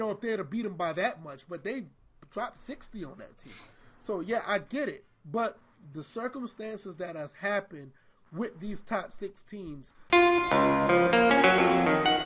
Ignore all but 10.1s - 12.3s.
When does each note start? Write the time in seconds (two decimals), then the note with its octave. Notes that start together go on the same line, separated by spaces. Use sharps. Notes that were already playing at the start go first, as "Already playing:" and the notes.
10.13 F4
10.51 C#2
10.89 F3
11.13 A#3
11.31 C#4
11.44 F#3
11.58 F2
11.86 D#3
12.06 F#5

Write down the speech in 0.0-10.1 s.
know, if they had beat them by that much, but they dropped sixty on that team. So yeah, I get it, but the circumstances that has happened with these top six teams,